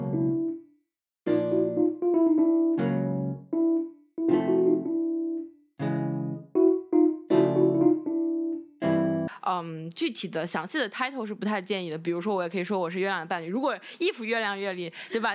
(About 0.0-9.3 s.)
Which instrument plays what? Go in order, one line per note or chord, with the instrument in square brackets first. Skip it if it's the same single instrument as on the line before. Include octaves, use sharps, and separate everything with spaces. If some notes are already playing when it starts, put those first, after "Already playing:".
Already playing: [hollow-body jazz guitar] C#2 B2 F#3 A#3
[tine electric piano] D4 E4
[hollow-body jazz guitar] A#2 F3 A#3 D4 [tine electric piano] D#4 F4
[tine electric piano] E4 F#4
D#4 F4
F4
E4
D#4
D4 E4
[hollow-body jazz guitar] C#2 C#3 F#3 A#3
[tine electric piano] D4 E4
E4
[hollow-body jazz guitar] C3 F3 A3 [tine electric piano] D#4 F4
[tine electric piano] E4 F#4
F#4
D#4 F4
D4 E4
[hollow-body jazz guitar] C#3 E3 G#3
[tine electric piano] E4 F#4
D#4 F4
[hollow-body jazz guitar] C#3 F3 A3 D4 [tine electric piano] E4 F#4
[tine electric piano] E4 F#4
E4
D#4 F4
D4 E4
[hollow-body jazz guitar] G2 E3 G3 C4 E4